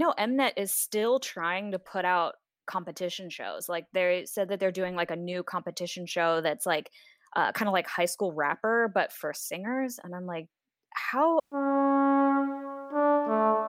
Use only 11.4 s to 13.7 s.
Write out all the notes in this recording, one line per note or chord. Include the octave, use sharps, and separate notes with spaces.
C#4
D4
A3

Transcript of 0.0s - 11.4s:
know Mnet is still trying to put out competition shows. Like they said that they're doing like a new competition show that's like uh, kind of like high school rapper, but for singers. And I'm like, how